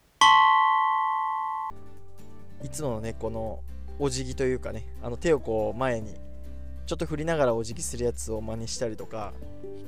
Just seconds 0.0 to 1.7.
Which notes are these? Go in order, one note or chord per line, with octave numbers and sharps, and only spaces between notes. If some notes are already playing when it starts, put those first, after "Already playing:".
A5 C6 C#6 B6 G7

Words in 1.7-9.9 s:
いつものねこのお辞儀というかねあの手をこう前にちょっと振りながらお辞儀するやつを真似したりとか